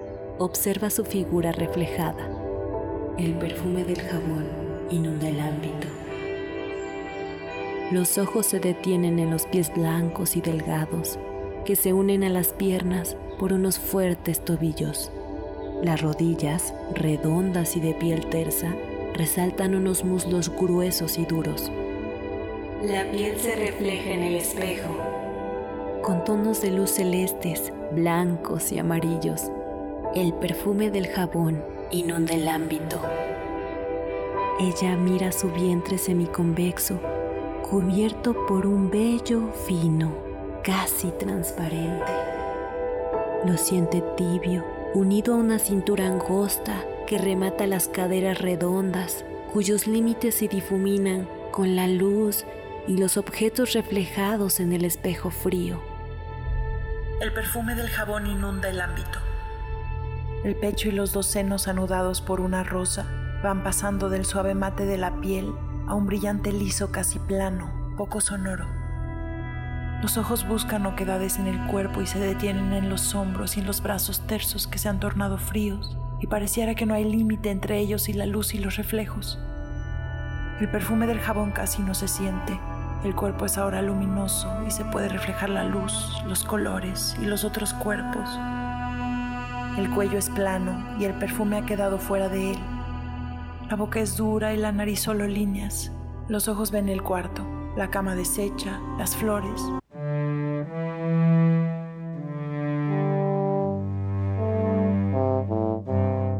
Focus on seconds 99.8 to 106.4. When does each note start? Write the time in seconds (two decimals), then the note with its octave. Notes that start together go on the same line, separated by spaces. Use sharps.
99.92 D3
100.66 E3
102.15 D3
102.89 G3
103.64 G2
104.38 A3
105.13 C3
105.50 A2
105.87 G2 C3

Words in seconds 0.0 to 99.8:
observa su figura reflejada. El perfume del jabón inunda el ámbito. Los ojos se detienen en los pies blancos y delgados que se unen a las piernas por unos fuertes tobillos. Las rodillas, redondas y de piel tersa, resaltan unos muslos gruesos y duros. La piel se refleja en el espejo, con tonos de luz celestes, blancos y amarillos. El perfume del jabón inunda el ámbito. Ella mira su vientre semiconvexo cubierto por un vello fino, casi transparente. Lo siente tibio, unido a una cintura angosta que remata las caderas redondas, cuyos límites se difuminan con la luz y los objetos reflejados en el espejo frío. El perfume del jabón inunda el ámbito. El pecho y los dos senos anudados por una rosa van pasando del suave mate de la piel a un brillante liso casi plano, poco sonoro. Los ojos buscan oquedades en el cuerpo y se detienen en los hombros y en los brazos tersos que se han tornado fríos y pareciera que no hay límite entre ellos y la luz y los reflejos. El perfume del jabón casi no se siente. El cuerpo es ahora luminoso y se puede reflejar la luz, los colores y los otros cuerpos. El cuello es plano y el perfume ha quedado fuera de él la boca es dura y la nariz solo líneas. Los ojos ven el cuarto, la cama deshecha, las flores,